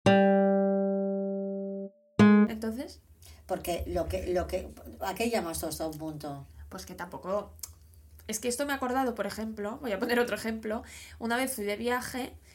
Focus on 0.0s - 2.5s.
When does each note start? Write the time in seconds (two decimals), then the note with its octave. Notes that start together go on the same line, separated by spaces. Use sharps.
0.06 G3
2.19 G#3